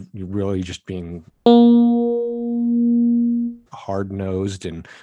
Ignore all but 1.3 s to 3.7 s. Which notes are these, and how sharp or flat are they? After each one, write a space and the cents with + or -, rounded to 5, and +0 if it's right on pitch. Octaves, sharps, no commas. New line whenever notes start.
A#3 +25